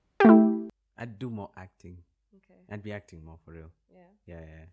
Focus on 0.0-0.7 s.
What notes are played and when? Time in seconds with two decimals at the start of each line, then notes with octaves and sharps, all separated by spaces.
0.20 G4
0.25 A3
0.29 E4